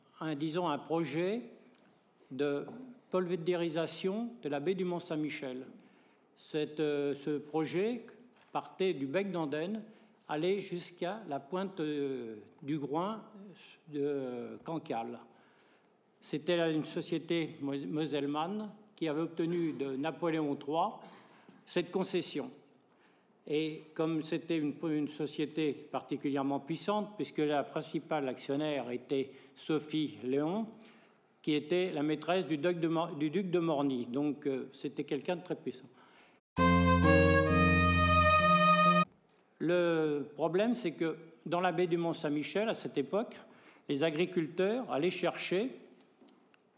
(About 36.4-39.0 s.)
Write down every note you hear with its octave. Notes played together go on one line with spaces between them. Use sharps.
F2 C5
D#3 C#5
F2 D#5
D#3
F3
F3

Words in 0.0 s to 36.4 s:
disons un projet de pulvérisation de la baie du Mont-Saint-Michel. Euh, ce projet partait du bec d'Andenne aller jusqu'à la pointe euh, du Groin de Cancale. C'était une société Moselman qui avait obtenu de Napoléon III cette concession. Et comme c'était une, société particulièrement puissante, puisque la principale actionnaire était Sophie Léon, qui était la maîtresse du duc de, Morny, donc euh, c'était quelqu'un de très puissant.